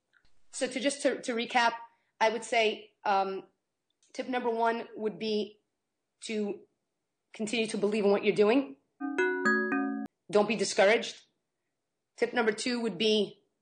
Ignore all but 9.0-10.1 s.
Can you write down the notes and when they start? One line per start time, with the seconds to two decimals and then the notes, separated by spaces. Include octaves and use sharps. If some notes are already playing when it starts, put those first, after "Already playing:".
Already playing: C#4 D#4
9.18 F#4 F#6
9.45 A3 G#6
9.72 C#4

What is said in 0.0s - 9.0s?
So to just to, to recap, I would say um, tip number one would be to continue to believe in what you're doing.